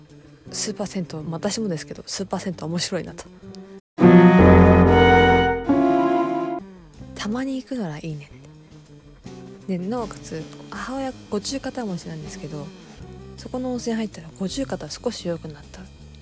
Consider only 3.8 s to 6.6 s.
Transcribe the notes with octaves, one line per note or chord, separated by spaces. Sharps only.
B2 F3 F#3 D#5
F1
A#4 F#5
C#4 E4 F4